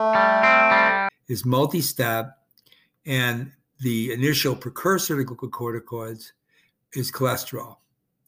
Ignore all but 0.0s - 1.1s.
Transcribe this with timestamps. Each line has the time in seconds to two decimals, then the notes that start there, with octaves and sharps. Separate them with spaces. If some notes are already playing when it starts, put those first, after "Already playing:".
Already playing: A3
0.15 G3
0.43 C4
0.71 G3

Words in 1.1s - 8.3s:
is multi-step and the initial precursor to glucocorticoids is cholesterol.